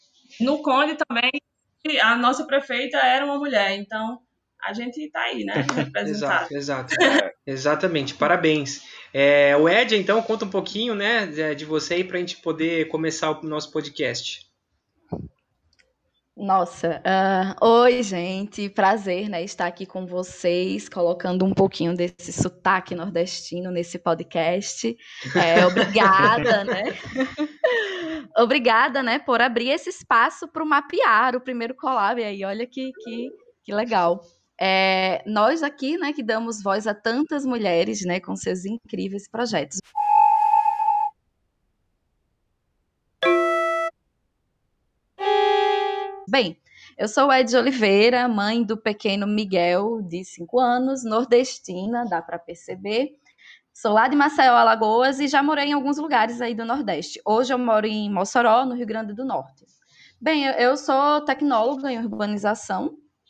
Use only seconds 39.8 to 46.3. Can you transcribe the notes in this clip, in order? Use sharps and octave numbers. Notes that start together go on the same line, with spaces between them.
G#5 A5
F4 C5 E5
G4 G#4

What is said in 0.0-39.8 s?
no Conde também a nossa prefeita era uma mulher, então a gente está aí, né? exato, exato. Exatamente, parabéns. É, o Ed, então, conta um pouquinho né, de você aí para a gente poder começar o nosso podcast. Nossa, uh, oi gente, prazer né, estar aqui com vocês, colocando um pouquinho desse sotaque nordestino nesse podcast. É, obrigada, né? obrigada, né, por abrir esse espaço para o mapear o primeiro collab aí. Olha que, que, que legal. É, nós aqui, né, que damos voz a tantas mulheres, né, com seus incríveis projetos.